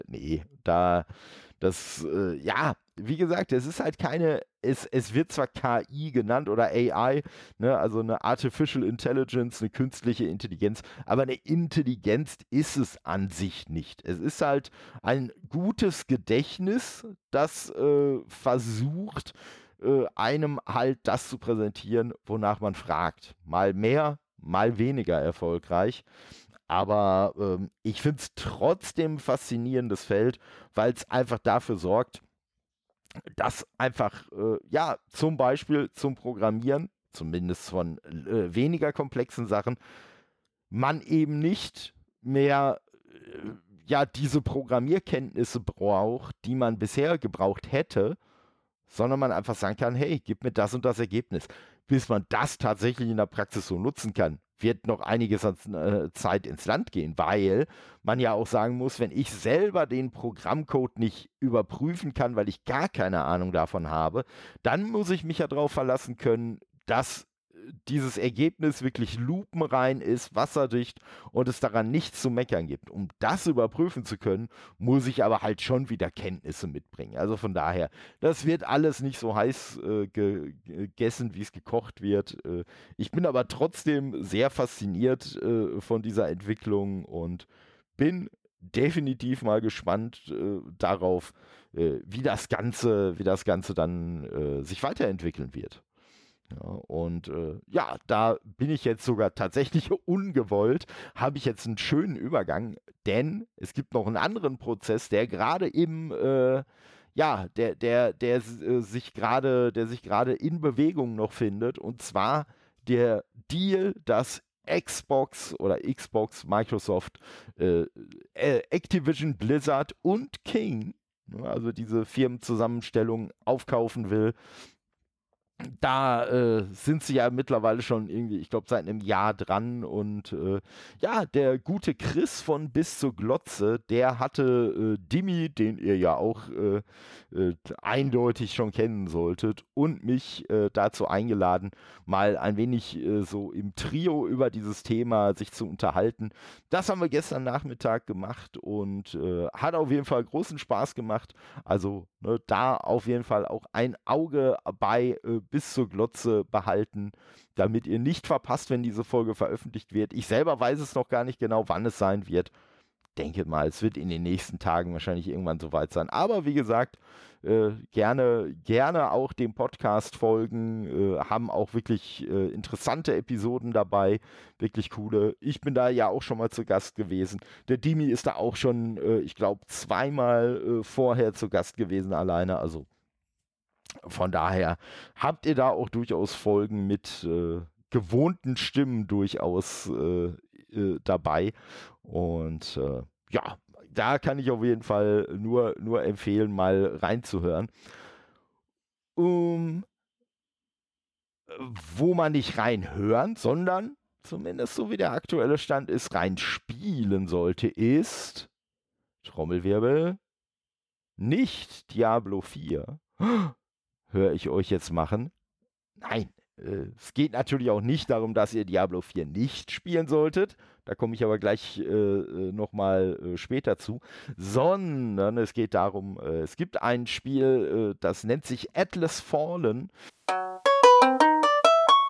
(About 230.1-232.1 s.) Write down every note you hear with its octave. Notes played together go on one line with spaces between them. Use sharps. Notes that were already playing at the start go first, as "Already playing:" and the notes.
F#3
C#5
B4
C4
D#4
D5
E5
C#6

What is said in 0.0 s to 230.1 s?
nee, da, das, äh, ja, wie gesagt, es ist halt keine, es, es wird zwar KI genannt oder AI, ne, also eine Artificial Intelligence, eine künstliche Intelligenz, aber eine Intelligenz ist es an sich nicht. Es ist halt ein gutes Gedächtnis, das äh, versucht, äh, einem halt das zu präsentieren, wonach man fragt. Mal mehr, mal weniger erfolgreich. Aber ähm, ich finde es trotzdem faszinierendes Feld, weil es einfach dafür sorgt, dass einfach, äh, ja, zum Beispiel zum Programmieren, zumindest von äh, weniger komplexen Sachen, man eben nicht mehr äh, ja diese Programmierkenntnisse braucht, die man bisher gebraucht hätte, sondern man einfach sagen kann, hey, gib mir das und das Ergebnis. Bis man das tatsächlich in der Praxis so nutzen kann, wird noch einiges an äh, Zeit ins Land gehen, weil man ja auch sagen muss, wenn ich selber den Programmcode nicht überprüfen kann, weil ich gar keine Ahnung davon habe, dann muss ich mich ja darauf verlassen können, dass dieses Ergebnis wirklich lupenrein ist, wasserdicht und es daran nichts zu meckern gibt. Um das überprüfen zu können, muss ich aber halt schon wieder Kenntnisse mitbringen. Also von daher, das wird alles nicht so heiß äh, gegessen, wie es gekocht wird. Äh, ich bin aber trotzdem sehr fasziniert äh, von dieser Entwicklung und bin definitiv mal gespannt äh, darauf, äh, wie das Ganze, wie das Ganze dann äh, sich weiterentwickeln wird. Ja, und äh, ja, da bin ich jetzt sogar tatsächlich ungewollt, habe ich jetzt einen schönen Übergang, denn es gibt noch einen anderen Prozess, der gerade im äh, ja, der der der äh, sich gerade, der sich gerade in Bewegung noch findet, und zwar der Deal, dass Xbox oder Xbox, Microsoft, äh, äh Activision, Blizzard und King, ne, also diese Firmenzusammenstellung aufkaufen will da äh, sind sie ja mittlerweile schon irgendwie, ich glaube, seit einem Jahr dran. Und äh, ja, der gute Chris von Bis zur Glotze, der hatte äh, Dimi, den ihr ja auch äh, äh, eindeutig schon kennen solltet, und mich äh, dazu eingeladen, mal ein wenig äh, so im Trio über dieses Thema sich zu unterhalten. Das haben wir gestern Nachmittag gemacht und äh, hat auf jeden Fall großen Spaß gemacht. Also ne, da auf jeden Fall auch ein Auge bei äh, bis zur Glotze behalten, damit ihr nicht verpasst, wenn diese Folge veröffentlicht wird. Ich selber weiß es noch gar nicht genau, wann es sein wird. Denke mal, es wird in den nächsten Tagen wahrscheinlich irgendwann soweit sein. Aber wie gesagt, äh, gerne, gerne auch dem Podcast folgen, äh, haben auch wirklich äh, interessante Episoden dabei, wirklich coole. Ich bin da ja auch schon mal zu Gast gewesen. Der Dimi ist da auch schon, äh, ich glaube, zweimal äh, vorher zu Gast gewesen alleine. Also von daher habt ihr da auch durchaus Folgen mit äh, gewohnten Stimmen durchaus äh, äh, dabei. Und äh, ja, da kann ich auf jeden Fall nur, nur empfehlen, mal reinzuhören. Um, wo man nicht reinhören, sondern zumindest so wie der aktuelle Stand ist, rein spielen sollte, ist Trommelwirbel nicht Diablo 4 höre ich euch jetzt machen. Nein, es geht natürlich auch nicht darum, dass ihr Diablo 4 nicht spielen solltet. Da komme ich aber gleich äh, äh nochmal äh, später zu. Sondern es geht darum, äh, es gibt ein Spiel, äh, das nennt sich Atlas Fallen,